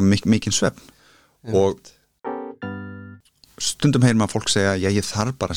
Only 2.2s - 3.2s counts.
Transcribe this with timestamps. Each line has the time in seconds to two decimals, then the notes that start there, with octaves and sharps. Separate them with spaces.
2.25 B3 C#4 G4 A4 A#4
2.62 G2 B3 F6 A6